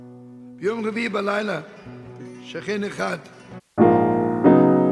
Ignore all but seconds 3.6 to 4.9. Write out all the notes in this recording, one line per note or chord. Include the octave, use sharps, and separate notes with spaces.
A#1 G#2 F3 A#3
C#3 F#3 B3 D#4